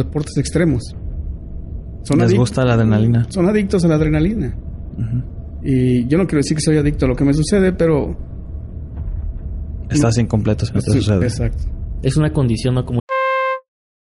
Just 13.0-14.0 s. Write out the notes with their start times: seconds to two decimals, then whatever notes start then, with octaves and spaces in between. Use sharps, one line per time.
13.10 C5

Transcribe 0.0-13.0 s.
deportes extremos. Son Les gusta la adrenalina. Son adictos a la adrenalina. Y yo no quiero decir que soy adicto a lo que me sucede, pero... Estás incompleto si no te sucede. Exacto. Es una condición, ¿no? Como